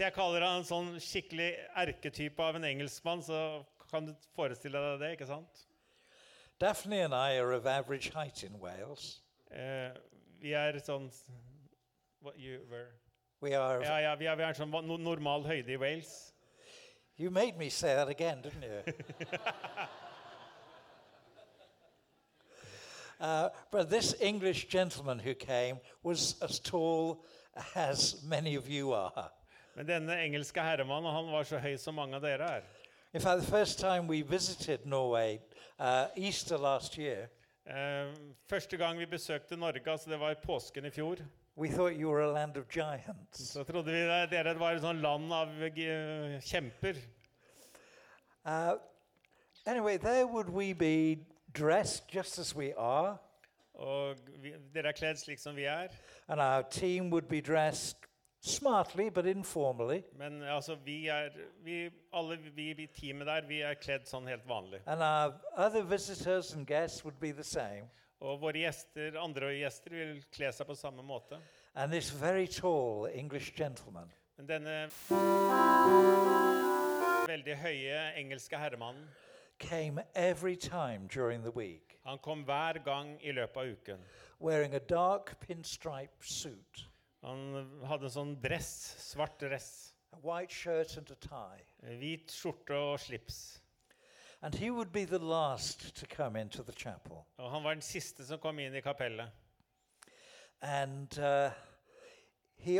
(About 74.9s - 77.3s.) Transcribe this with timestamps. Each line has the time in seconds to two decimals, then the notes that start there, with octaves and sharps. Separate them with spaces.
75.10 G3 F4
75.48 C4 E4
75.85 G3 F#4
76.23 C4 E4
76.62 D4
76.99 F4 A#4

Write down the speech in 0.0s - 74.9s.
jeg kaller han en sånn skikkelig erketype av en engelskmann, så kan du forestille deg det, ikke sant? Daphne and I are of average height in Wales. Uh, vi er sånn what you were? We are. Ja, ja, vi er, vi er sånn normal høyde i Wales. You made me say that again, didn't you? uh, but this English gentleman who came was as tall as many of you are. Men denne engelske herremannen han var så høy som mange av dere er. In fact, the first time we visited Norway, uh, Easter last year, Uh, første gang vi besøkte Norge, altså det var påsken i fjor, we thought you were a land of giants. så trodde vi det- dere var et land av eh, kjemper. Uh, anyway, there would we be dressed just as we are, Og vi, dere er kledd slik som vi er. and our team would be dressed smartly but informally. Men altså, vi er vi, Alle vi i teamet der, vi er kledd sånn helt vanlig. And our other visitors and guests would be the same. Og våre gjester, andre gjester vil kle seg på samme måte. And this very tall English gentleman Men denne